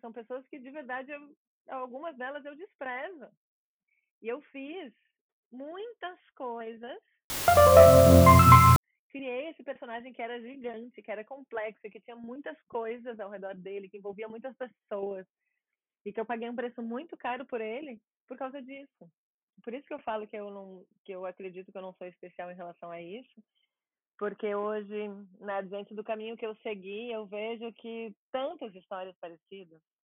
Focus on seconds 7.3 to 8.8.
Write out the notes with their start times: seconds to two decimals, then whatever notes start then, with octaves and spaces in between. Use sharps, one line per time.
7.48 F2 F5
7.57 D5
7.67 F2 C5
7.77 E5
7.86 C3
8.07 F2
8.26 B2 C6
8.39 E6
8.46 B2
8.52 C6